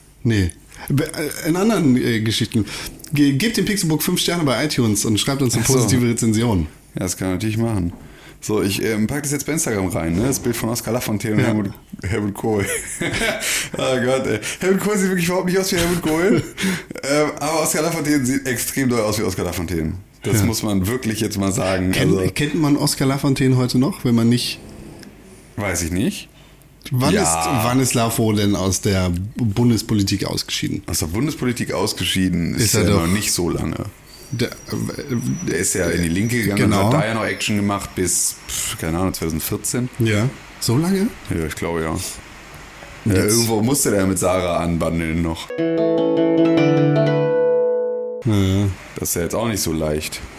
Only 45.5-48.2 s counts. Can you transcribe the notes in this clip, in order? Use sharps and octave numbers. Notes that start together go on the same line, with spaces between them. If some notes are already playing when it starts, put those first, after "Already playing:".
Already playing: B3 C#5
E3
A3
C#4
E3
E3
E5
D3 D5
D3
A3
B4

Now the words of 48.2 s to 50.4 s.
Ja. Das ist ja jetzt auch nicht so leicht.